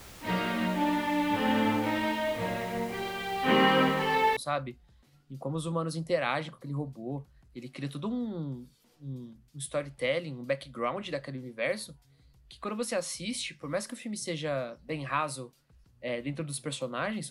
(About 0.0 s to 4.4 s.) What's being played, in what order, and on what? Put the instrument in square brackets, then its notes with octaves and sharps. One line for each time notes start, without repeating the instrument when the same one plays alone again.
[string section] A#2 F#3 A#3 D#4
D4
A2 A3 C4
D#4
A#2 F#3 A#3
G4
D#3 G3 C4
A4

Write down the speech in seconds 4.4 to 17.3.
sabe? Em como os humanos interagem com aquele robô. Ele cria todo um, um, um storytelling, um background daquele universo. Que quando você assiste, por mais que o filme seja bem raso é, dentro dos personagens,